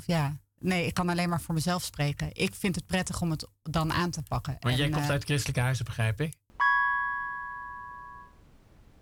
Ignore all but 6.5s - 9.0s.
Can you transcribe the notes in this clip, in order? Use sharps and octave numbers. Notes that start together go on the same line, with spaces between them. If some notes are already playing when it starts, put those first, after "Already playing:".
B5 C#6 G#6